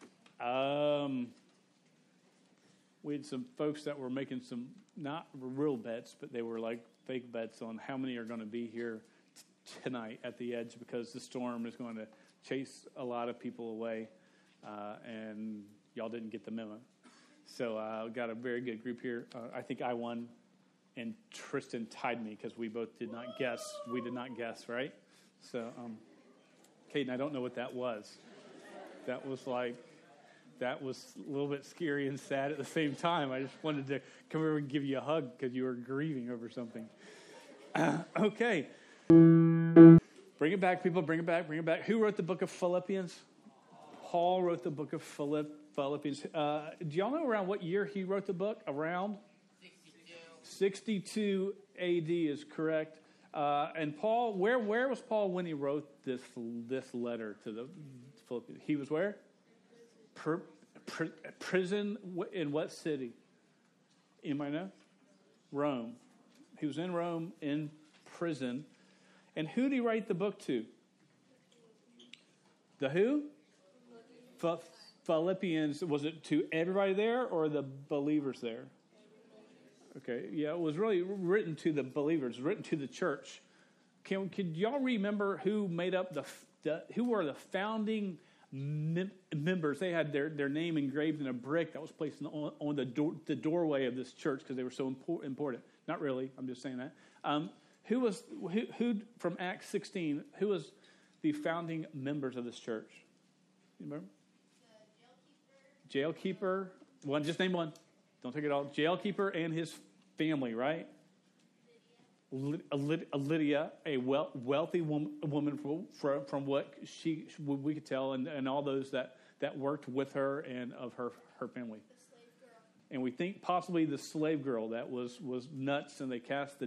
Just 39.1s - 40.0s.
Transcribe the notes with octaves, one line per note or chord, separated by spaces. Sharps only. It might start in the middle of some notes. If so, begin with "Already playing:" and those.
Already playing: E3
E3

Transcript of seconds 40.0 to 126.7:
Bring it back, people. Bring it back. Bring it back. Who wrote the book of Philippians? Paul wrote the book of Philippians. Uh, do y'all know around what year he wrote the book? Around 62, 62 AD is correct. Uh, and Paul, where where was Paul when he wrote this this letter to the Philippians? He was where? Pr- pr- prison in what city? Anybody know? Rome. He was in Rome in prison. And who did he write the book to? The who? Philippians. Was it to everybody there or the believers there? Okay, yeah, it was really written to the believers, written to the church. Can, y'all remember who made up the, the who were the founding mem- members? They had their, their name engraved in a brick that was placed on, on the, door, the doorway of this church because they were so important. Not really, I'm just saying that. Um, who was who, who from Acts 16? Who was the founding members of this church? You remember? Jailkeeper. Jailkeeper. One, just name one. Don't take it all. Jailkeeper and his family, right? Lydia, Lydia a wealthy woman from, from what she we could tell, and, and all those that, that worked with her and of her her family and we think possibly the slave girl that was, was nuts and they cast the